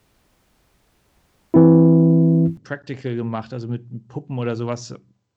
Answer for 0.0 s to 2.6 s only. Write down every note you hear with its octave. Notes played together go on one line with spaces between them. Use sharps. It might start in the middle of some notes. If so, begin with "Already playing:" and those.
E3 C4 E4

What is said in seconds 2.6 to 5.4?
Practical gemacht, also mit Puppen oder sowas,